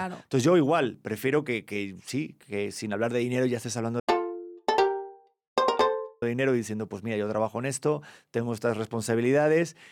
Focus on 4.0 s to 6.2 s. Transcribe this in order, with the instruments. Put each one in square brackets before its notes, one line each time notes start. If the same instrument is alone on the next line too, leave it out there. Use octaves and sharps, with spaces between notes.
[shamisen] F4 A4
A4
G4 A#4
C5
A#4
A4 C5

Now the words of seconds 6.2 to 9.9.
de dinero y diciendo, pues mira, yo trabajo en esto, tengo estas responsabilidades,